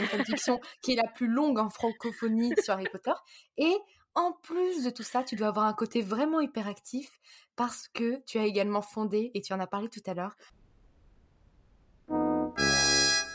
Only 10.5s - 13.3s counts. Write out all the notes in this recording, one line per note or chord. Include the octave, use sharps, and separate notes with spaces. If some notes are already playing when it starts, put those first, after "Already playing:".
F2 B3 D#4
C#2 G4 E5 G#5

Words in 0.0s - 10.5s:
une fanfiction qui est la plus longue en francophonie sur Harry Potter, et en plus de tout ça, tu dois avoir un côté vraiment hyperactif parce que tu as également fondé, et tu en as parlé tout à l'heure,